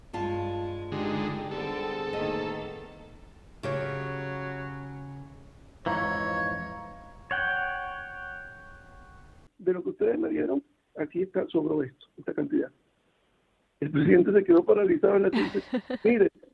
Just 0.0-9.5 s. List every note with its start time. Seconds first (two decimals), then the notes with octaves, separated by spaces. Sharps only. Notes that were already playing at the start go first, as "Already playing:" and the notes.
0.13 G2 G#3 F4 A5
0.92 D3 G#3 D#4 G4
1.51 D3 G3 B3 C4 G#4 A4
2.13 A2 D#3 A#3 D#5
3.63 C#3 F#3 G4 C#5
5.86 F2 G#2 E3 C#5 F5 A#5
7.31 C#5 F#5 G5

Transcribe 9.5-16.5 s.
De lo que ustedes me dieron, aquí está sobró esto, esta cantidad. El presidente se quedó paralizado en la dice, mire,